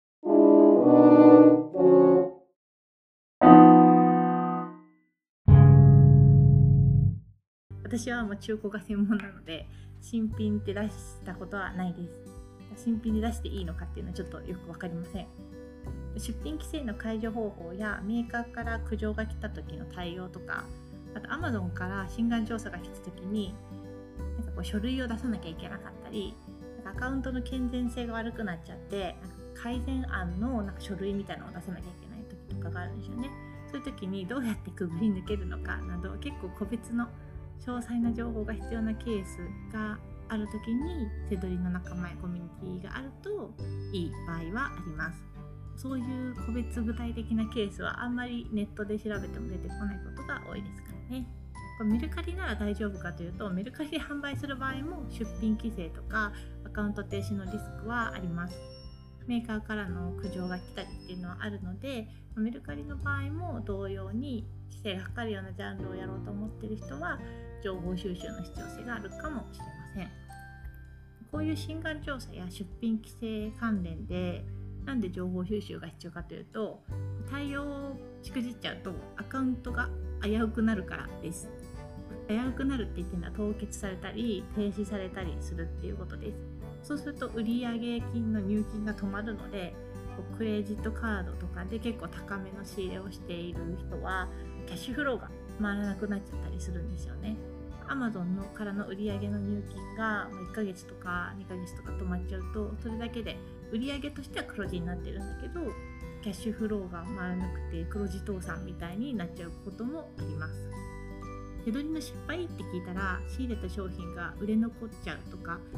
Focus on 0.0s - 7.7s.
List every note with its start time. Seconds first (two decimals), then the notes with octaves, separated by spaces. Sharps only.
0.25 G#3 D4 E4 F4
0.77 B2 D#3 B3 D4 D#4 B4
1.75 D2 F3 C#4 F#4 C#5
3.41 F3 B3 D#4
5.48 A1 G2 C#3 G#3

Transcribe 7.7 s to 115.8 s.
私はもう中古が専門なので新品って出したことはないです。新品で出していいのかっていうのはちょっとよく分かりません。出品規制の解除方法やメーカーから苦情が来た時の対応とか あと Amazon から心眼調査が来た時に なんかこう書類を出さなきゃいけなかったりアカウントの健全性が悪くなっちゃってなんか改善案のなんか書類みたいなのを出さなきゃいけない時とかがあるんですよね。そういう時にどうやってくぐり抜けるのかなど結構個別の詳細な情報が必要なケースがある時に背取りの仲間やコミュニティがあるといい場合はあります。そういう個別具体的なケースはあんまりネットで調べても出てこないことが多いですからね。メルカリなら大丈夫かというとメルカリで販売する場合も出品規制とかアカウント停止のリスクはあります。メーカーからの苦情が来たりっていうのはあるのでメルカリの場合も同様に規制がかかるようなジャンルをやろうと思ってる人は情報収集の必要性があるかもしれません。こういう心眼調査や出品規制関連でなんで情報収集が必要かというと対応をしくじっちゃうとアカウントが危うくなるからです。危うくなるって言ってるのは凍結されたり停止されたりするっていうことですそうすると売上金の入金が止まるのでクレジットカードとかで結構高めの仕入れをしている人はキャッシュフローが回らなくなっちゃったりするんですよね。Amazon のからの売上の入金が1ヶ月とか2ヶ月とか止まっちゃうとそれだけで 売上としては黒字になってるんだけどキャッシュフローが回らなくて黒字倒産みたいになっちゃうこともあります。手取りの失敗って聞いたら仕入れた商品が売れ残っちゃうとか